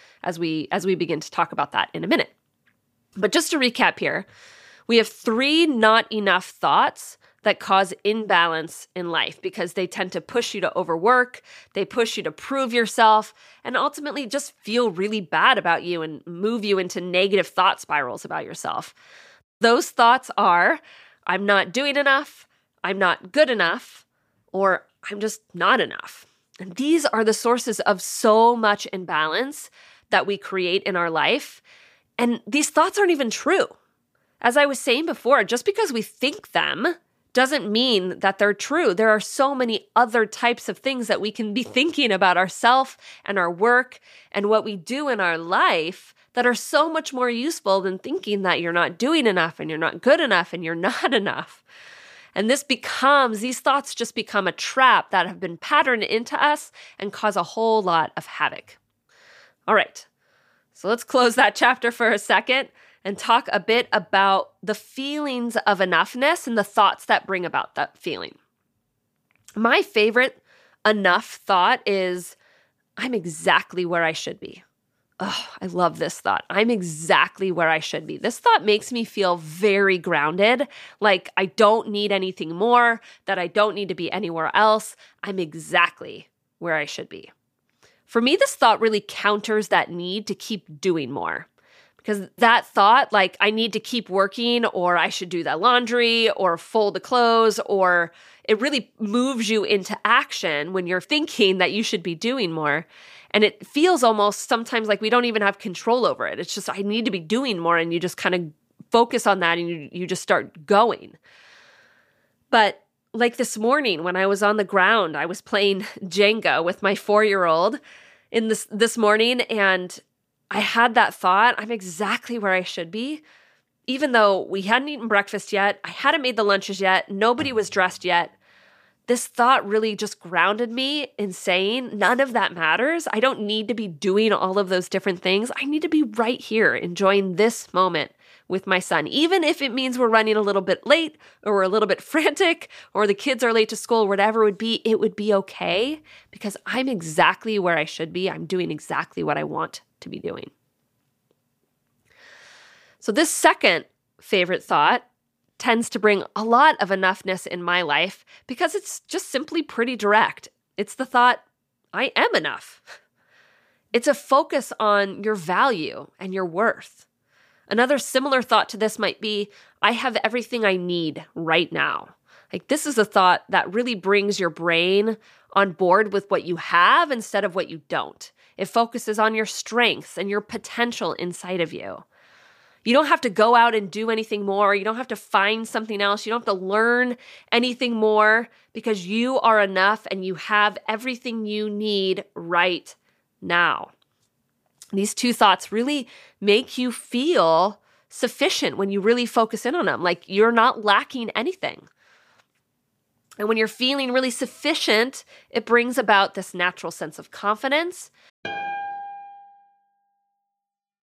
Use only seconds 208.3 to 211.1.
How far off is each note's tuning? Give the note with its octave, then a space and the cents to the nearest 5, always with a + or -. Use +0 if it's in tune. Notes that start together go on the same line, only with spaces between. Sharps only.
G5 +45